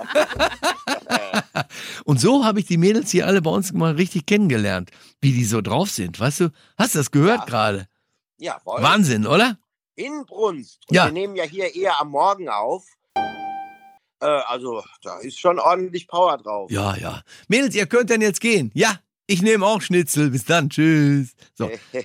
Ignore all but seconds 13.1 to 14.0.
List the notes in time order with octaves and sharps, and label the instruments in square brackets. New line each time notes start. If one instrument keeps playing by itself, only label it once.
[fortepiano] G5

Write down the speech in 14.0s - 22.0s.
Äh, also, da ist schon ordentlich Power drauf. Ja, ja. Mädels, ihr könnt dann jetzt gehen. Ja, ich nehme auch Schnitzel. Bis dann. Tschüss. So.